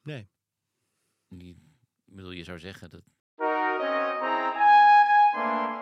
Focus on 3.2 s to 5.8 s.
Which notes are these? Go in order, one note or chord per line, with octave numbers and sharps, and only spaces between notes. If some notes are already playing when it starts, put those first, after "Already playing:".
D#4 F#4 A#4
C4 C#4 F#4 C#5 D#5
C4 E4 G#4 G5 A#5
G#5
G#5
A3 A#3 C4 D4 B4 C6